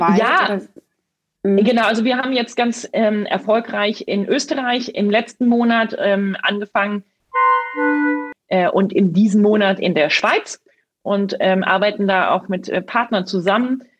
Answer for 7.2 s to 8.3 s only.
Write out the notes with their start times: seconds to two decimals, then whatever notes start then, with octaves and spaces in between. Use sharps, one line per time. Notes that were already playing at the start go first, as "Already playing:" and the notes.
7.34 B4 A#5 C6
7.77 D4 B4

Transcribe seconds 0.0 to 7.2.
Ähm, ja, oder? Mhm. Genau, also wir haben jetzt ganz ähm, erfolgreich in Österreich im letzten Monat ähm, angefangen